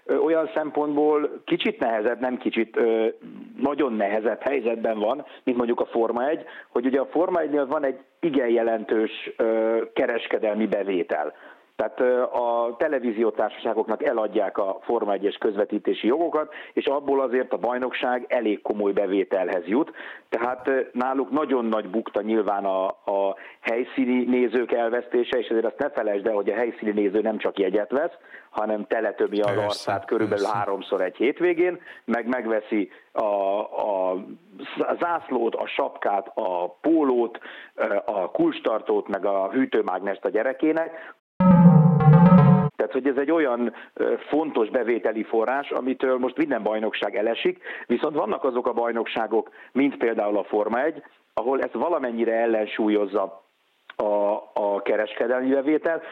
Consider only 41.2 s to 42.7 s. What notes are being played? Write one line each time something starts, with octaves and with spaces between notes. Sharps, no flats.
F#3
F3
D#3
D3
D#3
F3
F#3
D3